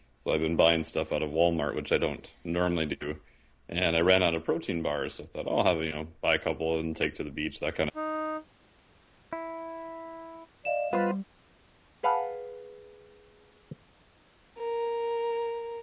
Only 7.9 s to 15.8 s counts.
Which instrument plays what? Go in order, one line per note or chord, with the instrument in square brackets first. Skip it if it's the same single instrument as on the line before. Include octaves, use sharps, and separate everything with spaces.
[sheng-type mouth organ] D#4
[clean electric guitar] E4
[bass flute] D5 [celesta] D#5 F5 E7
[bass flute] G3 [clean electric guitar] B3 C5 [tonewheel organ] F4 B4
[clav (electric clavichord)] G#4 B4 F5 F#5 A5
[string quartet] A#4